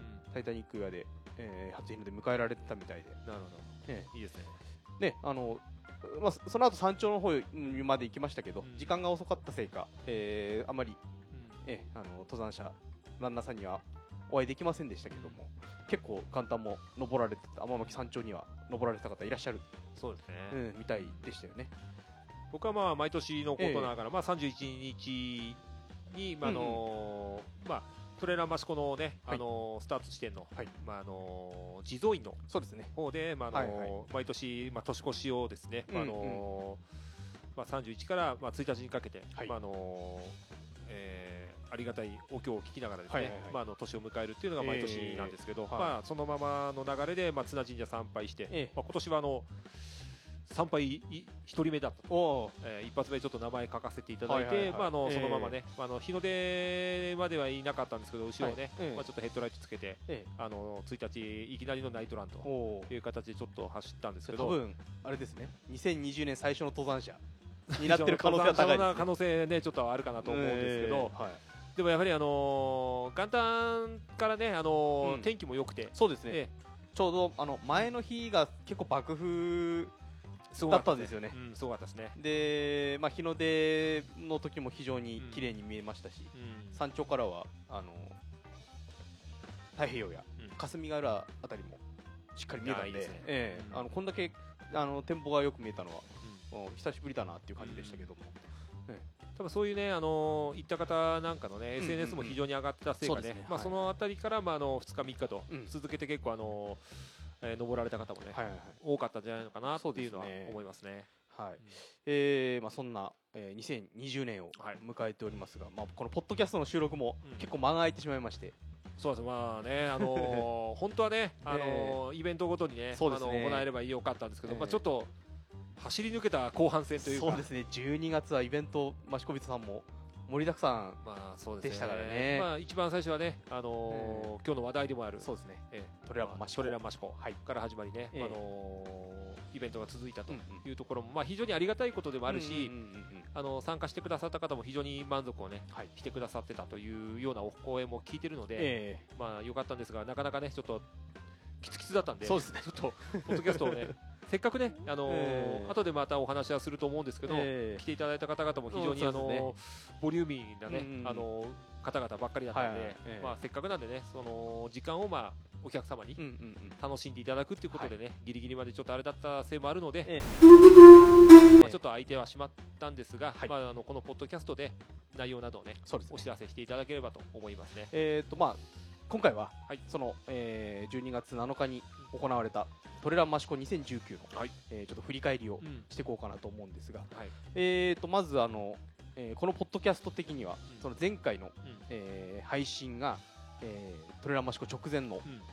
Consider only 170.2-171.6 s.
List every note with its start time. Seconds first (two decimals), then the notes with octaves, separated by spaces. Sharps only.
170.42 E4
170.49 F4
170.62 F#4
170.75 F4
171.29 E4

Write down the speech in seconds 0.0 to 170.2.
タイタニック岩で、えー初日の出迎えられてたみたいで、ん。なるほねど。いいですね。ねあのまあ、その後山頂の方まで行きましたけど、うん時間が遅かったせいか、えーあまり、うんえーあの登山者ランナーさんにはお会いできませんでしたけども、結構簡単も登られてた天巻山頂には登られてた方いらっしゃる、そうですね。うん、みたいでしたよね。僕はまあ毎年のことながら、まあ31日 に、まああのまあトレーラーマシコのね、はい。あのスタート地点の、はい。まああの地蔵院のそうですね。方で、まああの毎年、まあ、年越しをですね、まああの まあ、31から、まあ、1日にかけて、はい。まああのえーありがたいお経を聞きながらですね、まあ、あの年を迎えるっていうのが毎年なんですけど、まあ、そのままの流れで、まあ、綱神社参拝して、ええ。まあ、今年はあの参拝い一人目だったと。えー一発目ちょっと名前書かせていただいて、まああのええ。そのままね、まああの日の出まではいなかったんですけど後ろをね、まあちょっとヘッドライトつけて、えあの1日いきなりのナイトランという形でちょっと走ったんですけど、多分あれですね。2020年最初の登山者 になってる可能性は高い可能性ね。ちょっとあるかなと思うんですけど、でもやはりあのー元旦からねあの天気も良くて、そうですね、え。ちょうどあの前の日が結構爆風だかったんですよね。うん、すごかったですね。で、まあ、日の出の時も非常に綺麗に見えましたし、うん。山頂からはあの太平洋やうん。霞ヶ浦あたりもしっかり見えたんでええあのこんだけあの展望がよく見えたのは久しぶりだなっていう感じでしたけども、多分そういうね、あのー行った方なんかのね、うん。うんうん SNS も非常に上がってたせいかね、まあ、そのあたりから、まあ、あの2日、3日とうん。続けて結構、あのーえー登られた方もね、はいはいはい。多かったんじゃないのかなそうっていうのは思いますね。はい。ん。えーまあ、そんな、えー2020年をはい。迎えておりますが、まあ、このポッドキャストの収録もうん。結構間が空いてしまいまして、そうですまあね、あのー 本当はね、あのーイベントごとにね、ね。あの行えればよかったんですけど、ええ。まあ、ちょっと走り抜けた後半戦というか、そうですね。12月はイベント益子人さんも 盛りだくさんまあそうでしたからね。まあ、一番最初はね、あのー今日の話題でもある、そうですね。ええトレランマシコ。トレランマシコはい。から始まりね、ええ。あのーイベントが続いたというところも、まあ、非常にありがたいことでもあるし、あの参加してくださった方も非常に満足をね、はい。してくださってたというようなお声も聞いてるので、えまあ良かったんですがなかなかねちょっときつきつだったんでそうですね。ちょっとポッドキャストをねせっかくねあのーええ。後でまたお話はすると思うんですけど、え来ていただいた方々も非常に、うんあのそうボリューミーなね、うんうんあの方々ばっかりだったので、はいはい。ええ。まあ、せっかくなんでねその時間を、まあ、お客様に楽しんでいただくっていうことでね、ギリギリまでちょっとあれだったせいもあるので、ええ。